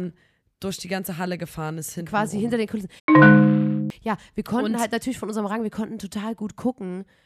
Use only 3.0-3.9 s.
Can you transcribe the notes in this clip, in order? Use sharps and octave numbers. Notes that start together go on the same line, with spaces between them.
D#4
D3
G#3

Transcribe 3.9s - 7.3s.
Ja, wir konnten Und- halt natürlich von unserem Rang, wir konnten total gut gucken,